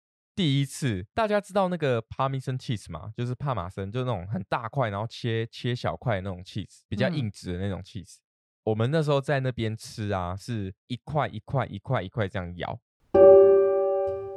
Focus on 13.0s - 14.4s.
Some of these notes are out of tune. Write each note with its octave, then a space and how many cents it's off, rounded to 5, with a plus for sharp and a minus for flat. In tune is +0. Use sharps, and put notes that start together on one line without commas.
G4 +0 C#5 +45